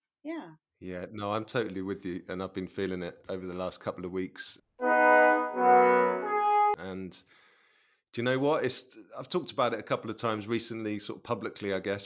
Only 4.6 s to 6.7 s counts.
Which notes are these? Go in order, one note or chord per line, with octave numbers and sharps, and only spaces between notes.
B3 D#4 G#4 B4
F#2 F#3 B3
G#4